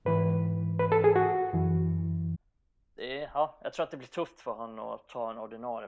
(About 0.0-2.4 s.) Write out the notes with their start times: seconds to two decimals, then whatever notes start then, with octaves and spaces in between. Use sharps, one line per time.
0.05 G#2 E3 B4
0.79 B4
0.92 A4
1.04 G#4
1.16 F#4
1.53 F#2 E3